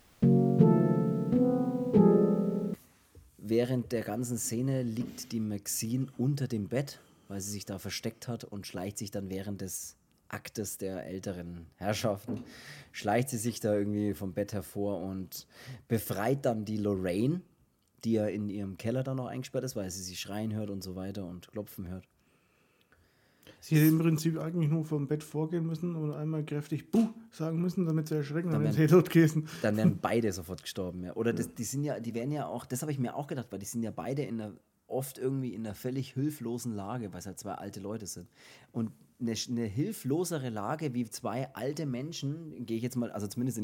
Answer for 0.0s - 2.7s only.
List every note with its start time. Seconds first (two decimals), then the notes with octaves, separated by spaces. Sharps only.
0.23 C#3 F#3 A#3
0.59 D#3 F3 A3 A4
1.32 B3 C4
1.94 F3 G3 G#3 G#4 A4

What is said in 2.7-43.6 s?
Während der ganzen Szene liegt die Maxine unter dem Bett, weil sie sich da versteckt hat und schleicht sich dann während des Aktes der älteren Herrschaften, schleicht sie sich da irgendwie vom Bett hervor und befreit dann die Lorraine, die ja in ihrem Keller dann noch eingesperrt ist, weil sie sie schreien hört und so weiter und klopfen hört. Sie hätte im Prinzip eigentlich nur vom Bett vorgehen müssen und einmal kräftig Buh sagen müssen, damit sie erschrecken Dann und dann wären- sie tot gewesen. Dann wären beide sofort gestorben, ja. Oder das, die sind ja, die wären ja auch, das habe ich mir auch gedacht, weil die sind ja beide in der, oft irgendwie in einer völlig hilflosen Lage, weil es halt zwei alte Leute sind. Und eine, eine hilflosere Lage wie zwei alte Menschen, gehe ich jetzt mal, also zumindest in